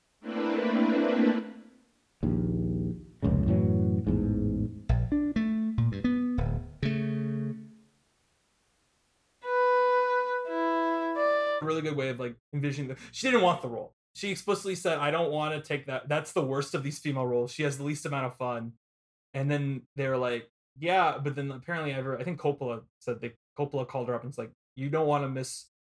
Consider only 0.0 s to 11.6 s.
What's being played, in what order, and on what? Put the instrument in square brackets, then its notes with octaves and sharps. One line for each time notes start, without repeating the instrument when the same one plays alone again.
[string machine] A3 A#3 C4 D4 E4 B4
[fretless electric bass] A#1 D#2
F1 C#2 A#2 C#3
F#2 A2 E3 F#3
A1 E2 G#2
[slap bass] A#1
D4
A3
A#2
G2
B3
D1
C#3 A3
[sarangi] B4
E4
D5